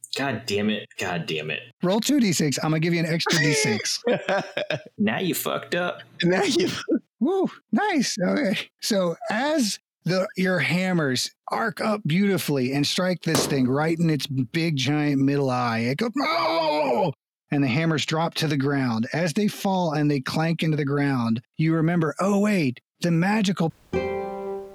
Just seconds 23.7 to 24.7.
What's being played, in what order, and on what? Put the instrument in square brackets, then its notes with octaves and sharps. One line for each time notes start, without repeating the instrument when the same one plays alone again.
[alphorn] G3 [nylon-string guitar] G4 C5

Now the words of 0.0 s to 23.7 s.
God damn it. God damn it. Roll two d6. I'm gonna give you an extra d6. Now you fucked up. now you. Woo, nice. Okay. So as the your hammers arc up beautifully and strike this thing right in its big giant middle eye, it goes "Oh!" and the hammers drop to the ground. As they fall and they clank into the ground, you remember, oh wait, the magical